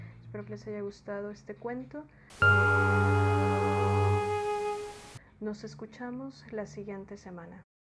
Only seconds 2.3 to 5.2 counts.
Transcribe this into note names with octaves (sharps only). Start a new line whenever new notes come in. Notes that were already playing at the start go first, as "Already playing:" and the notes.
G2 G#4 F6